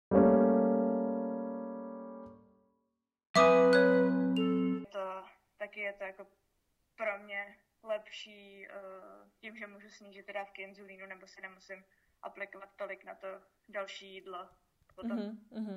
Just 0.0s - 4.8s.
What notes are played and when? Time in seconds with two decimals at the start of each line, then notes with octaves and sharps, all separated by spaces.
0.11 G3 A3 A#3 C#4
3.36 F#3 C4 B4 E5 G#5 D6 D#6
3.73 C#5 F#6
4.37 A4 F7